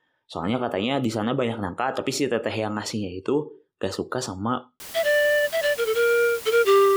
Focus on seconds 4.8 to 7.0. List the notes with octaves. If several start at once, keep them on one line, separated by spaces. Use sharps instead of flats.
E5
D5
E5
D5
A#4
A4
A#4
A4
A#4
G4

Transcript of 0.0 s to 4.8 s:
soalnya katanya di sana banyak nangka, tapi si teteh yang ngasihnya itu gak suka sama